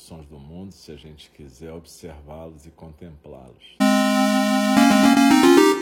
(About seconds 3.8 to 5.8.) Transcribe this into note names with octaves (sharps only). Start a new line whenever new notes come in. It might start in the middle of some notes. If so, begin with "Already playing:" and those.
Already playing: G#3 C4
A#3 C#4
G#3 C4
A#3 C#4
A#3 C#4
C4 D#4
C#4 F4
D#4 G4